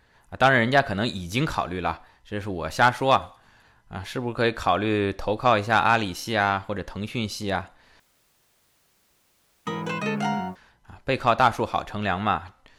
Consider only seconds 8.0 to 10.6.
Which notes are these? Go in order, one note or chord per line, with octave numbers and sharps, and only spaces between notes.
G#2 E3 A#4 B5 D#6
B4 C5
D2 G#3 A4 D#5
F5 F#5 A#5
F#2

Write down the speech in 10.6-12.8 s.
啊，背靠大树好乘凉嘛。